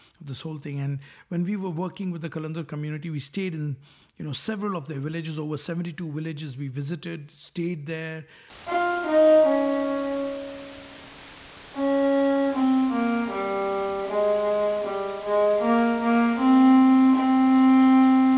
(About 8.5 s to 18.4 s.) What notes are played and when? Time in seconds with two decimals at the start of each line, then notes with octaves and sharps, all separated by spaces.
8.67 F4
9.06 D#4
9.45 C#4
11.75 C#4
12.53 C4
12.92 A#3
13.30 G3
14.07 G#3
14.84 G3
15.23 G#3
15.61 A#3
16.00 A#3
16.38 C4
17.15 C4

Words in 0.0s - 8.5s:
of this whole thing and when we were working with the Kalandar community we stayed in you know several of their villages over 72 villages we visited stayed there